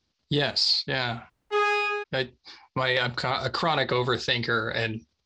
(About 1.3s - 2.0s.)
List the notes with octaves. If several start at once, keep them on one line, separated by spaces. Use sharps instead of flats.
G#4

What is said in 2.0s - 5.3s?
I, my, I'm a chronic overthinker and